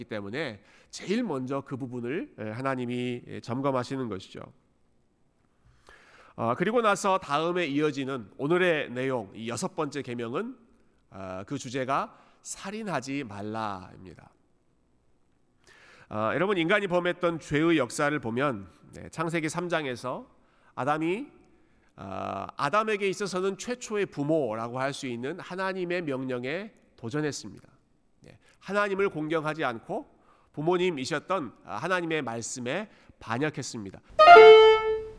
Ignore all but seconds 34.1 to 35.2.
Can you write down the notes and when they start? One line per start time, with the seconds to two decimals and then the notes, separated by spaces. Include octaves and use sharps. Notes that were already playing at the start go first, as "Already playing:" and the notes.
34.19 D#5
34.27 F5
34.36 A4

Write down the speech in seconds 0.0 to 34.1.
때문에 제일 먼저 그 부분을 하나님이 점검하시는 것이죠. 어, 그리고 나서 다음에 이어지는 오늘의 내용 이 여섯 번째 계명은 어, 그 주제가 살인하지 말라입니다. 어, 여러분 인간이 범했던 죄의 역사를 보면 네, 창세기 3장에서 아담이 아, 아담에게 있어서는 최초의 부모라고 할수 있는 하나님의 명령에 도전했습니다. 예, 하나님을 공경하지 않고 부모님이셨던 하나님의 말씀에 반역했습니다.